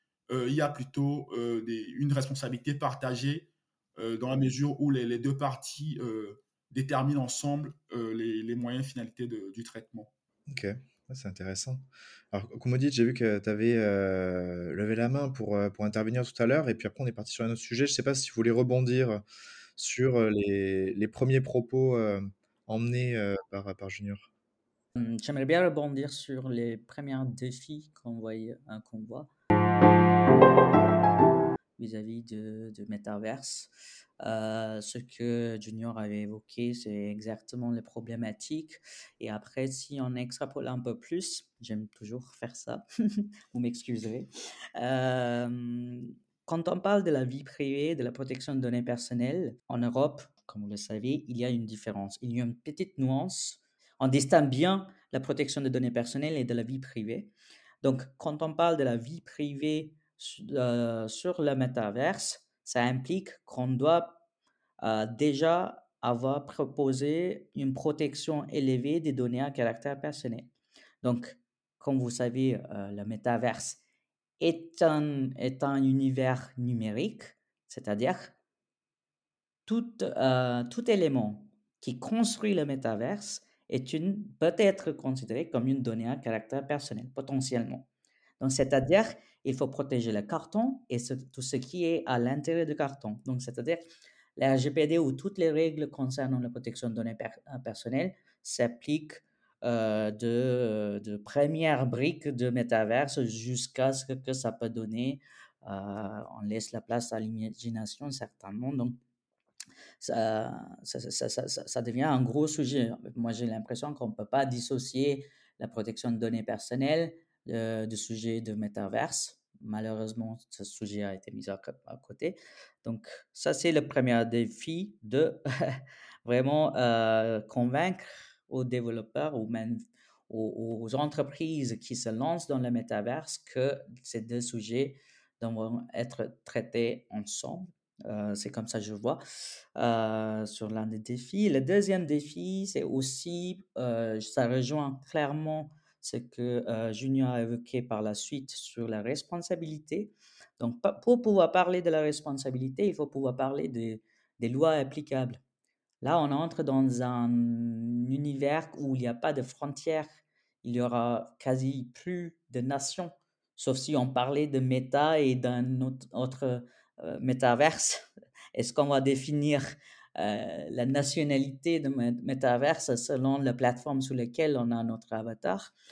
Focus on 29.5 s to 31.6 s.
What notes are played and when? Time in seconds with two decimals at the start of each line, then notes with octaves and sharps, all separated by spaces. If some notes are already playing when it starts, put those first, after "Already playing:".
Already playing: G#2 F3
29.82 G#2 F3
30.27 D2 C3 F3
30.42 C5
30.57 C5
30.73 G#2 F3 E5
30.88 E5
31.03 G#5
31.19 C2 C3 E3 A5